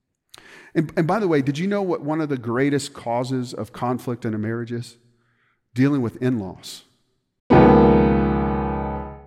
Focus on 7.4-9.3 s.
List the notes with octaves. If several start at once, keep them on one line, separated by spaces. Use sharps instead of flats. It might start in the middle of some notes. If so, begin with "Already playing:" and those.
C#2 D#3 F3 A#3 B3